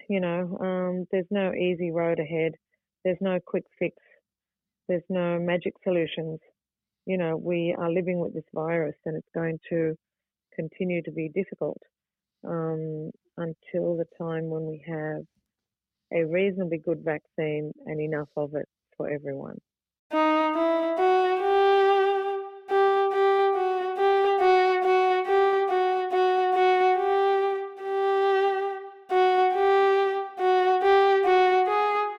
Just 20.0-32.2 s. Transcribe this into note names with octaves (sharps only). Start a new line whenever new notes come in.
D#4
E4
F#4
G4
G4
G4
F#4
G4
F#4
F#4
G4
F#4
F#4
F#4
G4
G4
F#4
G4
F#4
G4
F#4
G#4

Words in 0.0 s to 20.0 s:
You know, um, there's no easy road ahead. There's no quick fix. There's no magic solutions. You know, we are living with this virus, and it's going to continue to be difficult. Um, until the time when we have a reasonably good vaccine and enough of it for everyone.